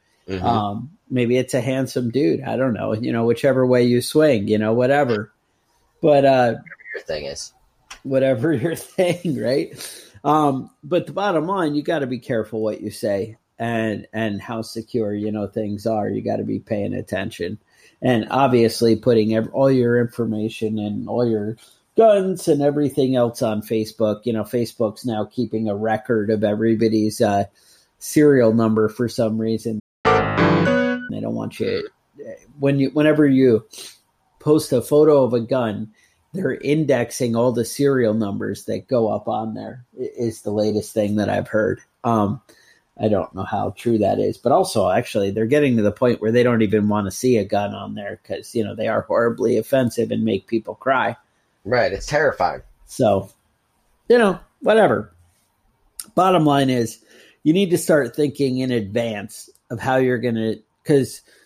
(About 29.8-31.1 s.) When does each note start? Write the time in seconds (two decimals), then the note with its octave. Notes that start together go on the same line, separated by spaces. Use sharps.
30.05 A1 A4 A#4 C5 F#5 D6
30.18 G#1
30.37 G2 D3 E3 F3
30.65 B3 C#5 F#6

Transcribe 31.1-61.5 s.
They don't want you when you whenever you post a photo of a gun, they're indexing all the serial numbers that go up on there. Is the latest thing that I've heard. Um, I don't know how true that is, but also actually they're getting to the point where they don't even want to see a gun on there because you know they are horribly offensive and make people cry. Right, it's terrifying. So, you know, whatever. Bottom line is, you need to start thinking in advance of how you're going to because